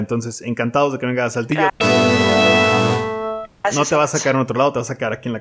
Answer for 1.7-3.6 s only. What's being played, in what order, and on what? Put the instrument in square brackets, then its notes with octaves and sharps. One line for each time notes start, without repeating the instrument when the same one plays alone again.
[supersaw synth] G2 A#2 B3 [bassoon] A3 [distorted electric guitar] E5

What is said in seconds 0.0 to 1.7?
Entonces, encantados de que vengas a Saltillo.